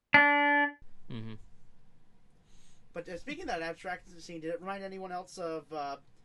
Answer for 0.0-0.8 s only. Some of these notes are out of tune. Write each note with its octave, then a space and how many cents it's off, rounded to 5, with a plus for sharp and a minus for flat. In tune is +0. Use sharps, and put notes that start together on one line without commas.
D4 -25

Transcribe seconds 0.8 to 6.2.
hmm But uh, speaking of that abstract scene, did it remind anyone else of uh,